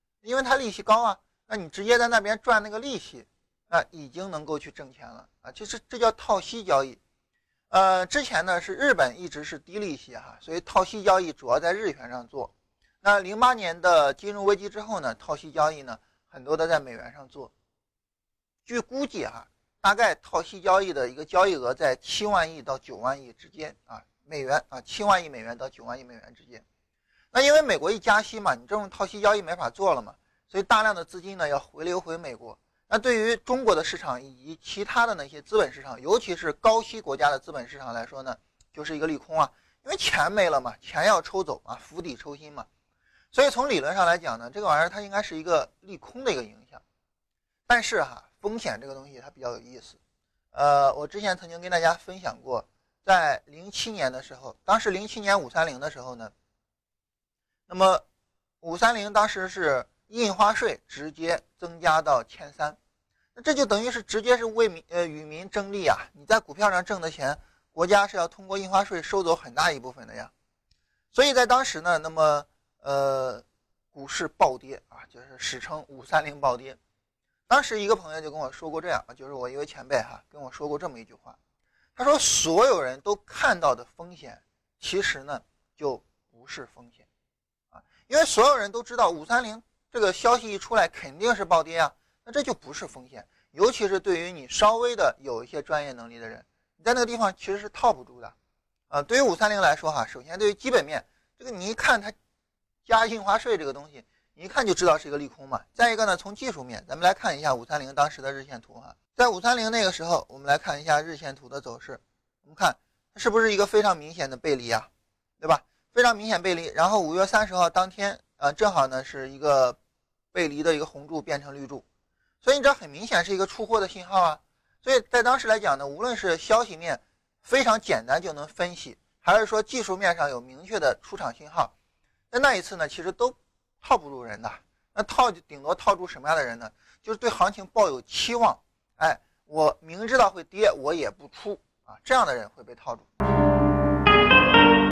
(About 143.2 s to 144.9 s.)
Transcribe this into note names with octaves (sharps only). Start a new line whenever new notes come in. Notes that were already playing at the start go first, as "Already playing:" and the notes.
Already playing: C2 G#3
D4
D4
D4
G1 G#4
G1 C5
G2 A#4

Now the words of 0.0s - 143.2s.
因为它利息高啊，那你直接在那边赚那个利息，啊，已经能够去挣钱了啊，其实这叫套息交易。呃，之前呢是日本一直是低利息哈，所以套息交易主要在日元上做。那零八年的金融危机之后呢，套息交易呢？很多的在美元上做，据估计哈，大概套息交易的一个交易额在七万亿到九万亿之间啊，美元啊，七万亿美元到九万亿美元之间。那因为美国一加息嘛，你这种套息交易没法做了嘛，所以大量的资金呢要回流回美国。那对于中国的市场以及其他的那些资本市场，尤其是高息国家的资本市场来说呢，就是一个利空啊，因为钱没了嘛，钱要抽走啊，釜底抽薪嘛。所以从理论上来讲呢，这个玩意儿它应该是一个利空的一个影响，但是哈，风险这个东西它比较有意思。呃，我之前曾经跟大家分享过，在零七年的时候，当时零七年五三零的时候呢，那么五三零当时是印花税直接增加到千三，那这就等于是直接是为民呃与民争利啊！你在股票上挣的钱，国家是要通过印花税收走很大一部分的呀。所以在当时呢，那么。呃，股市暴跌啊，就是史称“五三零暴跌”。当时一个朋友就跟我说过这样，就是我一位前辈哈跟我说过这么一句话，他说：“所有人都看到的风险，其实呢就不是风险啊，因为所有人都知道五三零这个消息一出来肯定是暴跌啊，那这就不是风险。尤其是对于你稍微的有一些专业能力的人，你在那个地方其实是套不住的啊，对于五三零来说哈，首先对于基本面，这个你一看它加印花税这个东西，一看就知道是一个利空嘛。再一个呢，从技术面，咱们来看一下五三零当时的日线图哈，在五三零那个时候，我们来看一下日线图的走势，我们看它是不是一个非常明显的背离啊，对吧？非常明显背离，然后五月三十号当天，呃，正好呢是一个背离的一个红柱变成绿柱，所以你这很明显是一个出货的信号啊。所以在当时来讲呢，无论是消息面非常简单就能分析，还是说技术面上有明确的出场信号，那那一次呢，其实都套不住人的。那套顶多套住什么样的人呢？就是对行情抱有期望，哎，我明知道会跌，我也不出啊，这样的人会被套住。